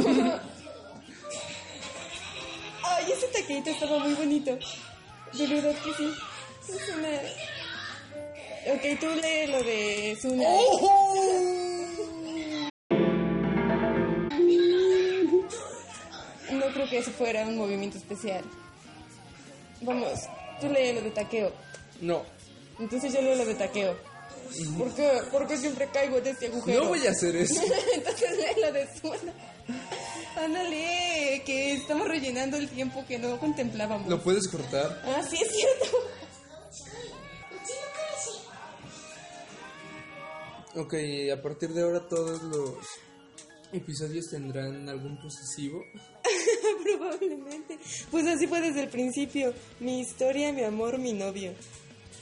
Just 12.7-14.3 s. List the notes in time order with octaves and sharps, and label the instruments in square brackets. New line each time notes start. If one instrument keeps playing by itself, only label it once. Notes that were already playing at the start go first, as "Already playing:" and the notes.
[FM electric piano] C#2 C#3 F3 A3 [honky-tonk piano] E3 G3
[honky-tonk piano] E3 G3
G3 A#3
F3 A3
F3 A3
[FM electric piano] A1 A2 E3 [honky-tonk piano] F3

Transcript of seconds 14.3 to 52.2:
No creo que eso fuera un movimiento especial. Vamos, tú lee lo de taqueo. No. Entonces yo leo lo de taqueo. ¿Por qué? Porque siempre caigo en este agujero. No voy a hacer eso. Entonces lee lo de Suna. Ándale, que estamos rellenando el tiempo que no contemplábamos. ¿Lo puedes cortar? Ah, sí es cierto. Ok, a partir de ahora todos los episodios tendrán algún posesivo. Probablemente. Pues así fue desde el principio. Mi historia, mi amor, mi novio.